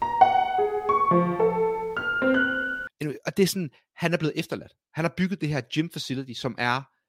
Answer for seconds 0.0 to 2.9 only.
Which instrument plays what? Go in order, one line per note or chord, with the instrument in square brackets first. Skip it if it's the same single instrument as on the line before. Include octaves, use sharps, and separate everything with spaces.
[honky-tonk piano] A#5
F#5
G#4
C#6
F3
A4
F6
C4
F#6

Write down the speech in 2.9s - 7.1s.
Anyway, og det er sådan, han er blevet efterladt. Han har bygget det her gym facility, som er